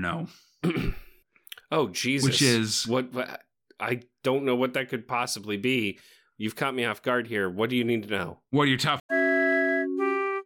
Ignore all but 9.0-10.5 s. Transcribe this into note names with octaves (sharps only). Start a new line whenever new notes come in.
C#4 F#4 E5 G#6
G4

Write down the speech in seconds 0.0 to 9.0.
know. Oh, Jesus. Which is- what, what I don't know what that could possibly be. You've caught me off guard here. What do you need to know? What are your top